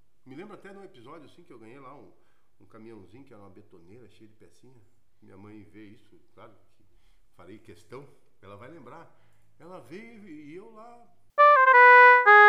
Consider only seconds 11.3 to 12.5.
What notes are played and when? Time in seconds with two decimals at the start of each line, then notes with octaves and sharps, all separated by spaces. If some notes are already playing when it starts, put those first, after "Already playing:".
11.38 D5
11.56 C5
11.66 C5
11.74 B4
12.26 G#4